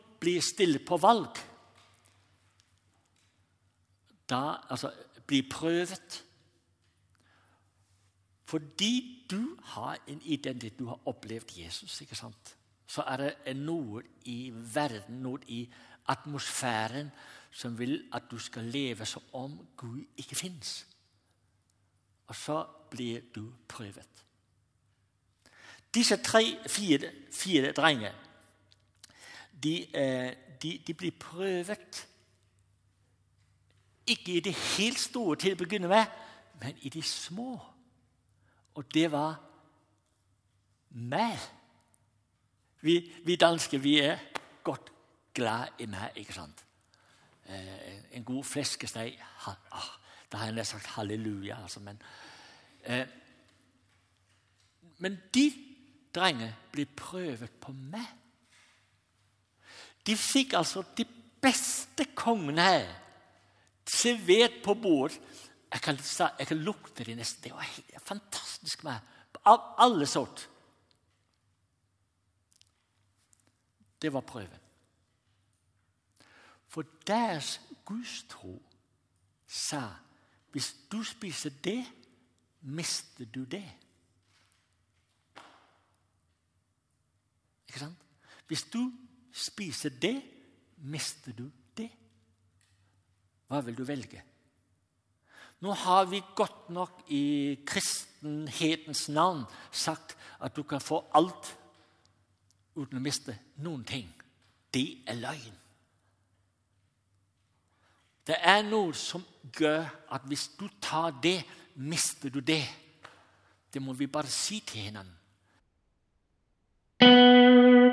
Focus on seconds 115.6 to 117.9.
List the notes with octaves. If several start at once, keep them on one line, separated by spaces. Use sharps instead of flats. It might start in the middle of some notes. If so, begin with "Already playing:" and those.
B3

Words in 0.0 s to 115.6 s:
blir stille på valg, da, altså, Blir prøvet. Fordi du har en identitet, du har opplevd Jesus, ikke sant? så er det noe i verden, noe i atmosfæren, som vil at du skal leve som om Gud ikke fins. Og så blir du prøvet. Disse tre, fire, drenger de, eh, de, de blir prøvet ikke i det helt store til å begynne med, men i de små. Og det var meg. Vi, vi danske vi er godt glad i meg, ikke sant? Eh, en god fleskesteg ah, Da har jeg nesten sagt halleluja, altså, men eh, Men de drenge blir prøvet på meg. De fikk altså de beste kongene her servert på bordet. Jeg kan, jeg kan lukte det nesten. Det var helt fantastisk med Av alle sort. Det var prøven. For deres gudstro sa hvis du spiser det, mister du det. Ikke sant? Hvis du spiser det, mister du det. Hva vil du velge? Nå har vi godt nok i kristenhetens navn sagt at du kan få alt uten å miste noen ting. Det er løgn. Det er noe som gjør at hvis du tar det, mister du det. Det må vi bare si til hverandre.